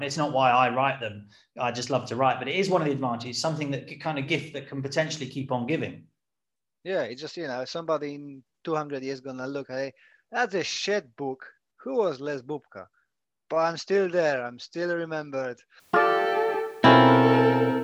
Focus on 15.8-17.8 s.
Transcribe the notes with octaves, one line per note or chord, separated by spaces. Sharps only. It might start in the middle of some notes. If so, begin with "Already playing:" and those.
F4 G4 A4 D5
B2 C4 C#4 E4 F4 A4 A#4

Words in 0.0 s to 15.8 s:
And it's not why I write them. I just love to write, but it is one of the advantages. Something that kind of gift that can potentially keep on giving. Yeah, it's just you know somebody in 200 years gonna look at it. That's a shit book. Who was Les Bubka? But I'm still there. I'm still remembered.